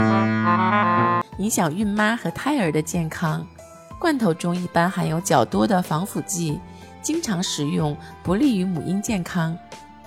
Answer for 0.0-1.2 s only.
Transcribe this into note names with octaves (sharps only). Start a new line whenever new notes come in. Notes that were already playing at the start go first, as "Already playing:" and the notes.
Already playing: A2
G3
F3
F#3
G#3
F3
A#2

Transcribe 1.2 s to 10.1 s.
影响孕妈和胎儿的健康。罐头中一般含有较多的防腐剂，经常食用不利于母婴健康。